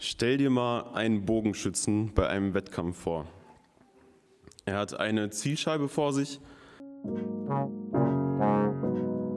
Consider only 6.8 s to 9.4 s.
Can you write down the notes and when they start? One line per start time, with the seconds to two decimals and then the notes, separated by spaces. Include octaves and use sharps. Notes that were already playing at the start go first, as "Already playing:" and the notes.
Already playing: C#4
7.04 G#2 F#3 A#3
7.48 C#3
7.93 F#2 A#2 C#3 F#3 A#3
8.39 G#2
8.82 G#2 F#3 B3 D#4